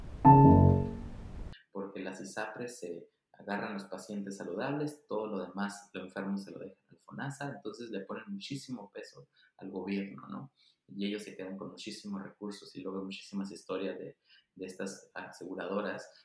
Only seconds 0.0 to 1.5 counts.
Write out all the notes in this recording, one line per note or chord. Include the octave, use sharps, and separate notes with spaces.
C#3 A5
F#1